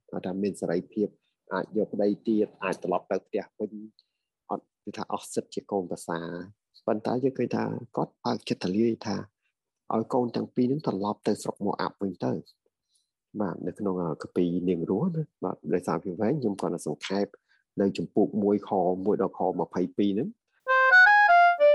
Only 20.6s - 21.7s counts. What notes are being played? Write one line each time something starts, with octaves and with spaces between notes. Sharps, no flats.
C5
F#5
G#5
F5
D5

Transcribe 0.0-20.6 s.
ថាមានសេរីភាពអាចយកប្តីទៀតអាចត្រឡប់ទៅផ្ទះវិញអត់គឺថាអស់សិទ្ធិជាកូនប្រសាប៉ុន្តែយើងឃើញថាគាត់បើកចិត្តទលាយថាឲ្យកូនទាំងពីរនឹងត្រឡប់ទៅស្រុកមកអាប់វិញទៅបាទនៅក្នុងកពីនាងរស់ណាបាទដោយសារពីវែងខ្ញុំគាត់សង្ខេប នៅចម្ពោះ1ខ1ដល់ខ22ហ្នឹង